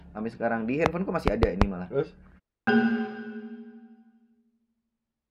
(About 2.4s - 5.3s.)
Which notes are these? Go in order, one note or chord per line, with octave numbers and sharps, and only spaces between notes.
A3 A#3 G#4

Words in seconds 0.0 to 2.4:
sampai sekarang di handphone masih ada ini malah Terus?